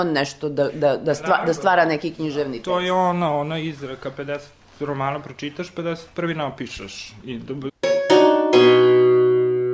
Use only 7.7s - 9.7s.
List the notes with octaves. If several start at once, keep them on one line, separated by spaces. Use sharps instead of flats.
C#5
D4 D#4 F#4
B2 G#5 C6